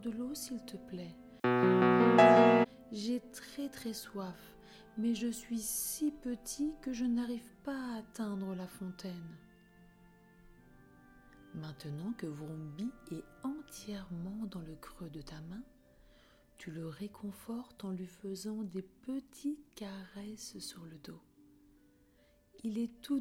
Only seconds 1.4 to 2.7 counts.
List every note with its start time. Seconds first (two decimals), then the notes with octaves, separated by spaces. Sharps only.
1.44 B2
1.63 F#3
1.82 B2
2.00 A#3
2.18 B2 E5 G#5
2.37 A#3